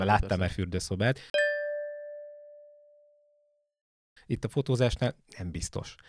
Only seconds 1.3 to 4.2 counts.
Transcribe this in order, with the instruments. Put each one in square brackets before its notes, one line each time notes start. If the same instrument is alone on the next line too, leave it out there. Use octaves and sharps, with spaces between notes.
[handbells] D5 A6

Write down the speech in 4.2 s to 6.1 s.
Itt a fotózásnál nem biztos.